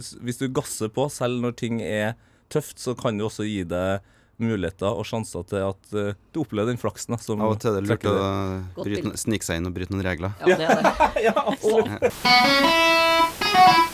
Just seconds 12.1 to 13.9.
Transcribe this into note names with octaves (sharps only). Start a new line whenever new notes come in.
B3
C#4
E4
G#4
F#4
E4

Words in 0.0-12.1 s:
hvis du gasser på, selv når ting er tøft, så kan det også gi deg muligheter og sjanser til at uh, du opplever den flaksen. da, som Av og til er det lurt å snike seg inn og bryte noen regler. Ja, det er det. og,